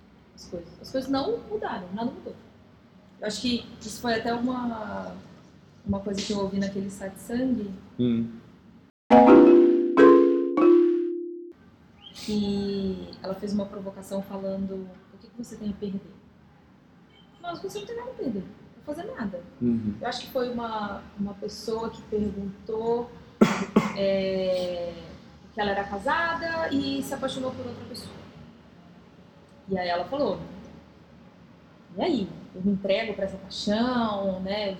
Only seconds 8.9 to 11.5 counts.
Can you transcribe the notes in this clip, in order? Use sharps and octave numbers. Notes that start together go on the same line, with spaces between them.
A#3 C4 B4 D#5 F#5 G#5
C4 D4 E4 F4 G4 B4
F4
C#4 F4 G#4 A4 B4 C6
D#4 F4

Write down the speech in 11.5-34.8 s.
que ela fez uma provocação falando o que, que você tem a perder. Mas você não tem nada a perder. Vou fazer nada. Uhum. Eu acho que foi uma, uma pessoa que perguntou é, que ela era casada e se apaixonou por outra pessoa. E aí ela falou, e aí? Eu me entrego para essa paixão, né?